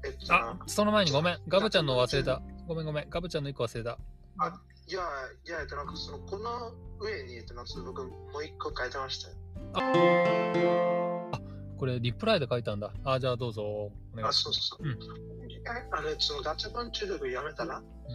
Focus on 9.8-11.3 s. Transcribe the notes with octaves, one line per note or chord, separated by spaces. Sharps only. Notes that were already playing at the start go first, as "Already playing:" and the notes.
Already playing: C4 A5 C6
F3
A3
F3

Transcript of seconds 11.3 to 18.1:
これ、リプライで書いたんだ。あ、じゃあどうぞ。お願いあ、しそうそう。うんあの、そのガチャパン中毒やめたら、